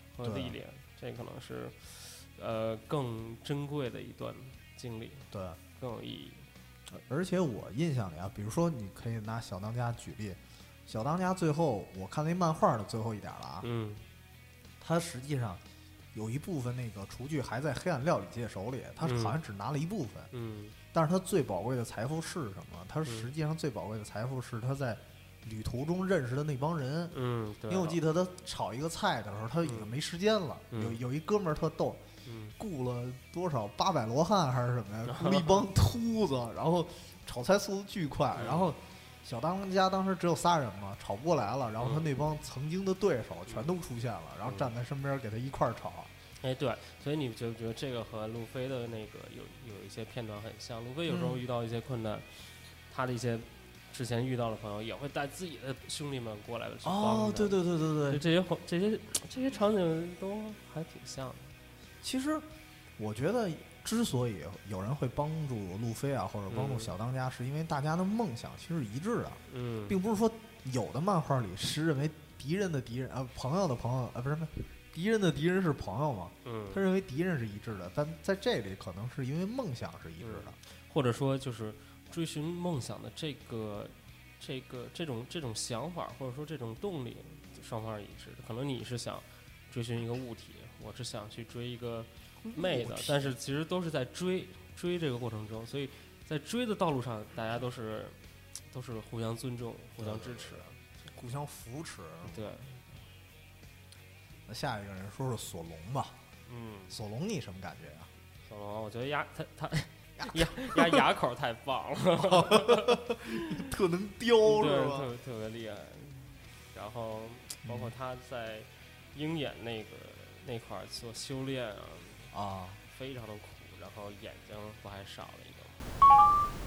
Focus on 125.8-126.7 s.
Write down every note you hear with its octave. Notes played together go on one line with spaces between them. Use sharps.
C#6
G#5
D6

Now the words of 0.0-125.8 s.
和历练，这可能是呃更珍贵的一段经历，对。更有意义。而且我印象里啊，比如说你可以拿小当家举例，小当家最后我看那漫画的最后一点了啊，嗯他实际上有一部分那个厨具还在黑暗料理界手里，他嗯好像只拿了一部分，嗯但是他最宝贵的财富是什么？他实际上最宝贵的财富是他在旅途中认识的那帮人。嗯，对。因为我记得他炒一个菜的时候，他已经没时间了。嗯有有一哥们儿特逗，嗯雇了多少八百罗汉还是什么呀？雇了一帮秃子，然后炒菜速度巨快。嗯然后小当家当时只有仨人嘛，炒不过来了。然后他嗯那帮曾经的对手全都出现了，然后站在身边给他一块儿炒。哎，对，所以你就觉得这个和路飞的那个有有一些片段很像。路飞有时候嗯遇到一些困难，他的一些之前遇到的朋友也会带自己的兄弟们过来去帮哦，对，对对对对，这些这些这些场景都还挺像的。其实我觉得，之所以有人会帮助路飞啊，或者帮助嗯小当家，是因为大家的梦想其实是一致的，嗯，并不是说有的漫画里是认为敌人的敌人啊，朋友的朋友啊，不是不是，敌人的敌人是朋友嘛？嗯，他认为敌人是一致的，但在这里可能是因为梦想是一致的。或者说就是追寻梦想的这个这个这种这种想法，或者说这种动力，双方是一致的。可能你是想追寻一个物体，我是想去追一个妹子，但是其实都是在追追这个过程中，所以在追的道路上，大家都是都是互相尊重、互相支持。互相扶持。对，那下一个人说说索隆吧，嗯，索隆你什么感觉啊？索隆，我觉得牙他他牙牙牙口太棒了。特能叼对，是吧？特别特别厉害。然后包括他在鹰眼那个那块儿做修炼啊，啊，非常的苦，然后眼睛不还少了一个吗？